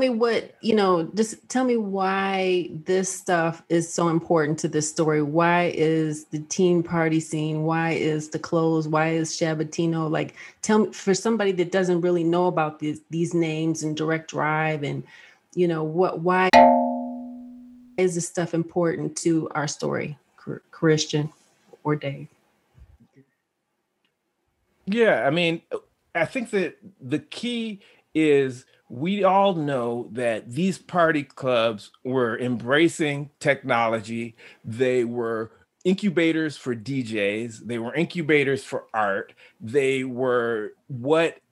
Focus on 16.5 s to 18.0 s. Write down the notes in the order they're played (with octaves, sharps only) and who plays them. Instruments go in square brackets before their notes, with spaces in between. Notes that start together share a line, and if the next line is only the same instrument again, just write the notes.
[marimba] B3 C#5 D#5 F5 A5